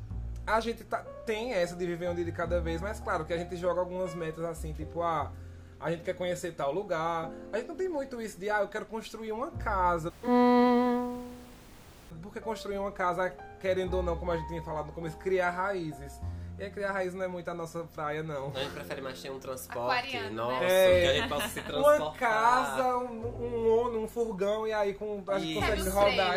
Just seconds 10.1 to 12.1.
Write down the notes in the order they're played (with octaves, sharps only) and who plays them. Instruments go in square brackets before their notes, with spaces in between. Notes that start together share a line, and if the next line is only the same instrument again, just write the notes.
[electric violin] B3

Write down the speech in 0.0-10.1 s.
A gente tá- tem essa de viver um dia de cada vez, mas claro que a gente joga algumas metas assim, tipo, ah, a gente quer conhecer tal lugar. A gente não tem muito isso de, ah, eu quero construir uma casa.